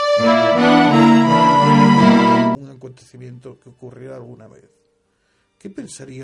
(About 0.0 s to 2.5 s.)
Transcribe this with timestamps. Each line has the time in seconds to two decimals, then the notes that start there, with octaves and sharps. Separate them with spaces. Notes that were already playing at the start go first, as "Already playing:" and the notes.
Already playing: D5
0.20 A#2 A#3 E4
0.57 E3 B3 D4 F#5
0.91 D3 A#3 E4 A#5
1.27 C#3 E3 A#3 D4 B5
1.62 D3 G3 A#3
1.98 B2 G3 A#3 E4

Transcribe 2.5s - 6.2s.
un acontecimiento que ocurrirá alguna vez. ¿Qué pensaría